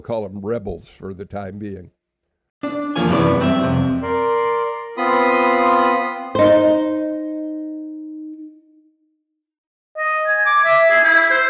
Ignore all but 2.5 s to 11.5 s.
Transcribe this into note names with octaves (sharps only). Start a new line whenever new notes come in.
D4
E2 F3 A#3 F4 C#5 G#5
F#2 C3 E3 B3 A#4 D5
G2 C4 B4 E5
F2 C3
A#4 D5 C6
B3 C4 F4 B5 C6 D#6
D#4 C5
D#5
G#5
D6
E5
G#4
E4
C5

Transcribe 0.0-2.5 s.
call them rebels for the time being.